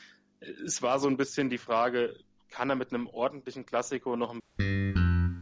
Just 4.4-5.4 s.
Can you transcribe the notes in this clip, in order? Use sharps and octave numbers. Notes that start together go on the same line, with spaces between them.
G2
F2